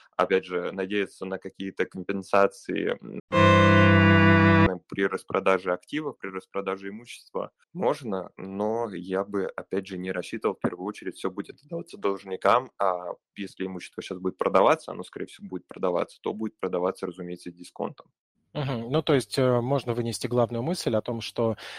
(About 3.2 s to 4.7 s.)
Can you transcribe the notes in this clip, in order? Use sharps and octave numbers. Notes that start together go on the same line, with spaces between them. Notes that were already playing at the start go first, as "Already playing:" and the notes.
G2 E3 C5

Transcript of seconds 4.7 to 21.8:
при распродаже активов, при распродаже имущества можно, но я бы, опять же, не рассчитывал, в первую очередь, все будет отдаваться должникам, а если имущество сейчас будет продаваться, оно, скорее всего, будет продаваться, то будет продаваться, разумеется, дисконтом. Угу. Ну, то есть э, можно вынести главную мысль о том, что